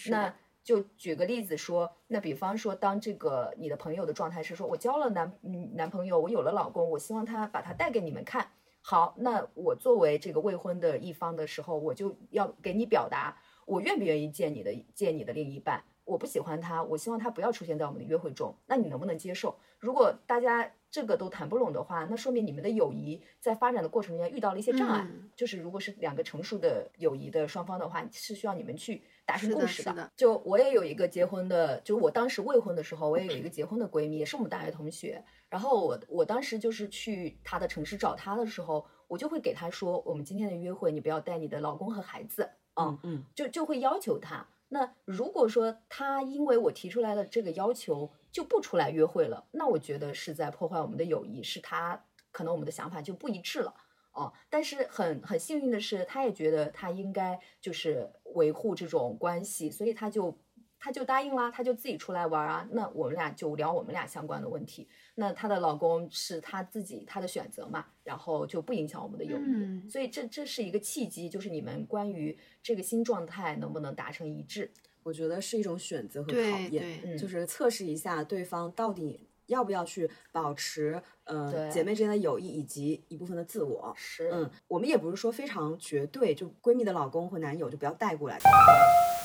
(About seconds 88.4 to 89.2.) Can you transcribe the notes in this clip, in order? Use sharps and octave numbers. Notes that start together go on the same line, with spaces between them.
G5
D#6
E6
F5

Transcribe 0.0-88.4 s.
那。就举个例子说，那比方说，当这个你的朋友的状态是说，我交了男男朋友，我有了老公，我希望他把他带给你们看。好，那我作为这个未婚的一方的时候，我就要给你表达，我愿不愿意见你的见你的另一半。我不喜欢他，我希望他不要出现在我们的约会中。那你能不能接受？如果大家这个都谈不拢的话，那说明你们的友谊在发展的过程中间遇到了一些障碍。就是如果是两个成熟的友谊的双方的话，是需要你们去。达成共识的，就我也有一个结婚的，就我当时未婚的时候，我也有一个结婚的闺蜜，也是我们大学同学。然后我我当时就是去她的城市找她的时候，我就会给她说，我们今天的约会你不要带你的老公和孩子，嗯嗯，就就会要求她。那如果说她因为我提出来的这个要求就不出来约会了，那我觉得是在破坏我们的友谊，是他可能我们的想法就不一致了。哦，但是很很幸运的是，他也觉得他应该就是维护这种关系，所以他就他就答应啦，他就自己出来玩啊。那我们俩就聊我们俩相关的问题。那她的老公是她自己她的选择嘛，然后就不影响我们的友谊。所以这这是一个契机，就是你们关于这个新状态能不能达成一致，我觉得是一种选择和考验，就是测试一下对方到底要不要去保持。呃，姐妹之间的友谊以及一部分的自我，是，嗯，我们也不是说非常绝对，就闺蜜的老公或男友就不要带过来。